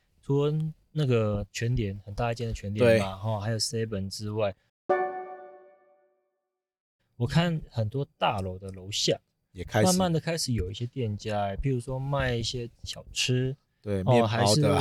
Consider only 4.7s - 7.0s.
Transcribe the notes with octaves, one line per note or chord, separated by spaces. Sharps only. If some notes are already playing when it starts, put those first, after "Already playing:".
F#4 D5 F#5